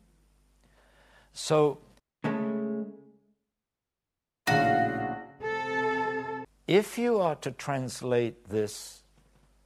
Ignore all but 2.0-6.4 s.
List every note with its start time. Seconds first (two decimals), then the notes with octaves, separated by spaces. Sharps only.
2.24 C#3 G#3 A3
4.47 A#1 A2 C#3 F#4 F5
5.41 C3 A4